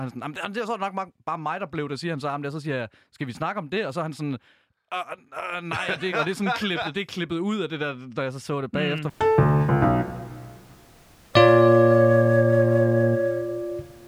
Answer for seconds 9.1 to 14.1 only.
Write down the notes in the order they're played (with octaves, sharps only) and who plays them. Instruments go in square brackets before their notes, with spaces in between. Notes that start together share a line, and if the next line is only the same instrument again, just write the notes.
[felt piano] A4
D2
C#2
B1
[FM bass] A#2 [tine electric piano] F4 D5 [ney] C#5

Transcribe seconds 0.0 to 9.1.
han sådan, "Jamen, det, er så nok bare mig, der blev det, siger han så ham der, så siger jeg, skal vi snakke om det, og så er han sådan, uh, uh, nej, det, og det er sådan klippet, det er klippet ud af det der, da jeg så så det bagefter, mm.